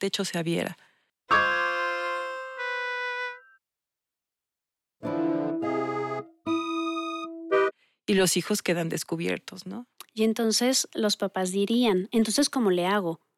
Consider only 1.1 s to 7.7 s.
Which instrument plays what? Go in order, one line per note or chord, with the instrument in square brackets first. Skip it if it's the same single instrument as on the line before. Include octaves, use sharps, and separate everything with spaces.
[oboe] F4 [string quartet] C5 [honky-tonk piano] C#6 D6 G#6 [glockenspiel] E6 G6 F7
[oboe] B4
[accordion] D3 F3 [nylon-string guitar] E3 D4 E4
[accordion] C3 G#4 [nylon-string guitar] D#5 F5
[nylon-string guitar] E4 [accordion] D#6
[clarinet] G4 [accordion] B4 D#5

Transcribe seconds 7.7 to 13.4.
y los hijos quedan descubiertos, ¿no? Y entonces los papás dirían, entonces ¿cómo le hago?